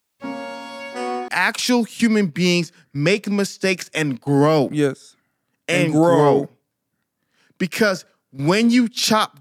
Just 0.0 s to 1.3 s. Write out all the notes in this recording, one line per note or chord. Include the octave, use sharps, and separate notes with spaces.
A#3 C#4 C#5
B3 F#4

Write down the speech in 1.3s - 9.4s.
actual human beings, make mistakes and grow. Yes. And, And grow. grow. Because when you chop